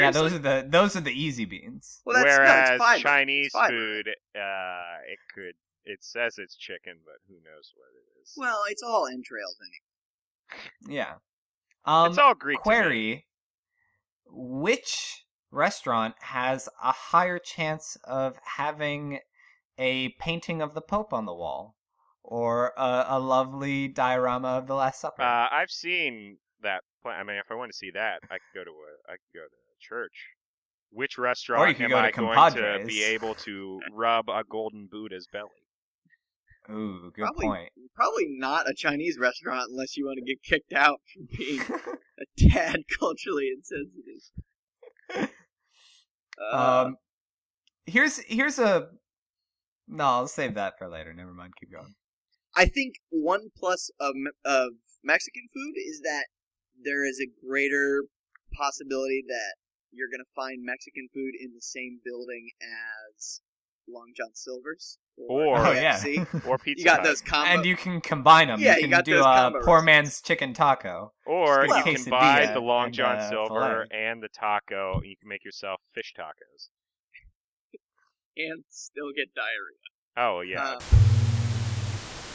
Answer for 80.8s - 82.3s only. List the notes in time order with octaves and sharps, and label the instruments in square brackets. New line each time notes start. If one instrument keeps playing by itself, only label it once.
[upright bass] G2 A#2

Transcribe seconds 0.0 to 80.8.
Yeah, those are the those are the easy beans. Well, that's, no, Whereas it's. Chinese It's food, uh, it could it says it's chicken, but who knows what it is. Well, it's all entrails anyway. Yeah. Um, it's all Greek. to me. query: Which restaurant has a higher chance of having a painting of the Pope on the wall, or a, a lovely diorama of the Last Supper? Uh, I've seen that. Pla- I mean, if I want to see that, I could go to a I could go to a church. Which restaurant you am go to I going to be able to rub a golden Buddha's belly? Ooh, good Probably- point. Probably not a Chinese restaurant unless you want to get kicked out for being a tad culturally insensitive. Uh, um, here's here's a. No, I'll save that for later. Never mind. Keep going. I think one plus of, of Mexican food is that there is a greater possibility that you're going to find Mexican food in the same building as Long John Silver's Or- Oh yeah. Or pizza you got those combo. and you can combine them. Yeah, you you can got do those a combo poor recipes. man's chicken taco. Or Well, you can buy the Long and, John uh, Silver filet. and the taco, and you can make yourself fish tacos. and still get diarrhea. Oh yeah, Uh.